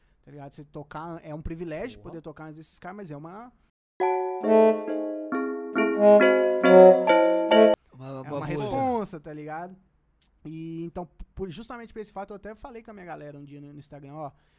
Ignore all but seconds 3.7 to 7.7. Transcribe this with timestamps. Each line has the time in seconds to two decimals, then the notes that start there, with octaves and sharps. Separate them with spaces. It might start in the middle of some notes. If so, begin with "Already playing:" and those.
4.00 F#4 C#5 F#5 A5
4.43 A3 D#4 G#4 C5 D#5
4.88 D#4 G#4 C5 D#5
5.32 C4 E4 G#4
5.76 A3 C4 E4 G#4
5.97 G#3
6.20 C4 F#4 C5 D#5
6.63 F#3 C4 F#4 C5 D#5
7.07 E4 C5 D#5 A5
7.51 A3 E4 C5 D#5 A5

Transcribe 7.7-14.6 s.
Uma, é uma uma responsa, tá ligado? E então, por, justamente por esse fato, eu até falei com a minha galera um dia no, no Instagram, ó.